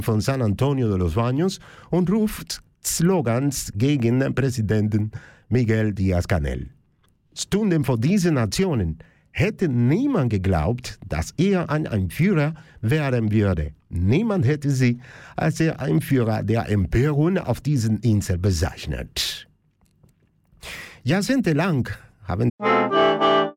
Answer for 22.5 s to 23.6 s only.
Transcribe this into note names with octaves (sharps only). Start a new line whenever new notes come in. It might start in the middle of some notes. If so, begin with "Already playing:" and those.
B2 G#3 C4 F4 A4
E3 A3 D4 G4
E3 A3 D4 G4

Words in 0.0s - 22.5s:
von San Antonio de los Baños und ruft Slogans gegen Präsidenten Miguel Díaz-Canel. Stunden vor diesen Nationen hätte niemand geglaubt, dass er ein Anführer werden würde. Niemand hätte sie als der Anführer der Empörung auf diesen Insel bezeichnet. Jahrzehntelang haben